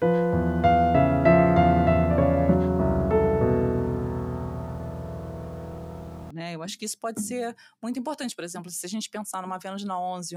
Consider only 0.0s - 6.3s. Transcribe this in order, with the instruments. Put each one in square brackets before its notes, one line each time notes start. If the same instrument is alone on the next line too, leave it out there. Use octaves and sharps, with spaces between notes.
[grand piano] F3 B4
E2
E2 F5
C#3 E5
F3 E5
E2 F5
E2 E5
D5
C#3 C#5
F#3
C2
C2 A4
B2